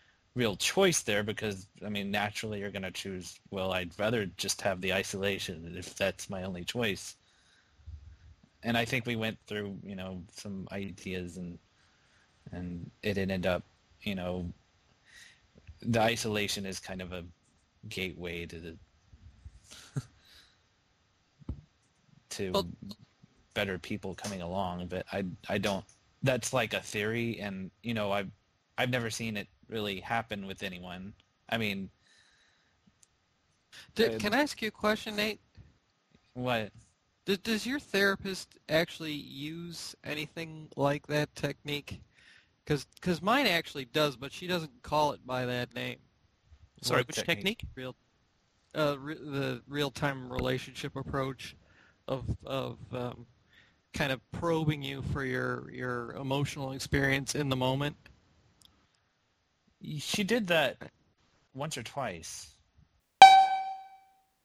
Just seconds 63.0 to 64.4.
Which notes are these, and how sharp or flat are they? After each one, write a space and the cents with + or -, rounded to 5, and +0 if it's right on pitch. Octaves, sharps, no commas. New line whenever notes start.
G5 -35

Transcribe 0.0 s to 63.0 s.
real choice there because I mean naturally you're going to choose well I'd rather just have the isolation if that's my only choice. And I think we went through, you know, some ideas and and it ended up, you know, the isolation is kind of a gateway to the to Well- better people coming along, but I I don't that's like a theory, and you know, I've I've never seen it really happen with anyone. I mean, Uh, can I ask you a question, Nate? what? D- does your therapist actually use anything like that technique? Because mine actually does, but she doesn't call it by that name. Sorry, What which technique? technique? Real, uh, re- the real-time relationship approach of of um, kind of probing you for your your emotional experience in the moment. She did that once or twice.